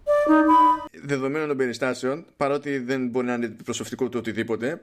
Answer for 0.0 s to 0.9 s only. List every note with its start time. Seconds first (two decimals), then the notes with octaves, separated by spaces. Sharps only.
0.07 D5
0.28 D#4
0.48 B5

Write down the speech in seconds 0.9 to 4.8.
δεδομένων των περιστάσεων, παρότι δεν μπορεί να είναι προσωπικό του οτιδήποτε.